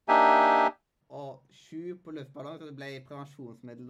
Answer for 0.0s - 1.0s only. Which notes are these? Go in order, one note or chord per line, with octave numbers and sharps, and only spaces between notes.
A#3 D4 D#4 G4 E5 G#5